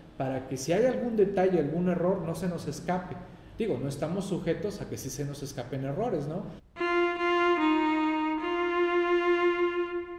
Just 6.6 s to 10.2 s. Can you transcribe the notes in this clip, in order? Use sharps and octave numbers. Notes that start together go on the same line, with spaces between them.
F4
F4
D#4
F4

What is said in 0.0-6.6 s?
para que si hay algún detalle, algún error, no se nos escape. Digo, no estamos sujetos a que sí se nos escapen errores, ¿no?